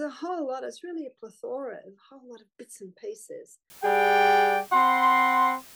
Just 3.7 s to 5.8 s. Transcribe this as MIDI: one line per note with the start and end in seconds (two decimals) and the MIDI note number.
3.83 4.58 55
3.83 4.58 68
3.83 4.58 74
3.83 4.58 78
3.83 4.58 79
4.73 5.53 60
4.73 5.53 78
4.73 5.53 83
4.73 5.53 84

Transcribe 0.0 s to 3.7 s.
a whole lot, it's really a plethora of a whole lot of bits and pieces.